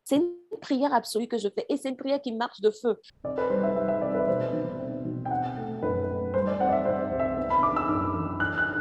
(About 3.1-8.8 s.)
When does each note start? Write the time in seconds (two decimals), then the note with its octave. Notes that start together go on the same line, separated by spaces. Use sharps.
3.24 C3 D5
3.38 B4
3.50 G3 C5
3.63 E5
3.76 G3 E5
3.88 E5
4.02 C3 D5
4.14 B4
4.28 B2 C5
4.53 B2
4.79 C4
5.05 B2
5.25 G5
5.30 C4 F#5
5.57 A3
5.83 F#2 B4
6.08 A3
6.34 G3 C5
6.47 D5
6.59 C4 F#5
6.69 D5
6.73 E5
6.85 C3 C5
7.11 C2
7.19 E5
7.37 B3
7.50 B5
7.62 D4 D6
7.76 E6
7.89 F#2
8.15 E3
8.40 D4 F#6
8.58 F#6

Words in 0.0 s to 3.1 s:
C'est prière absolue que je fais et c'est une prière qui marche de feu.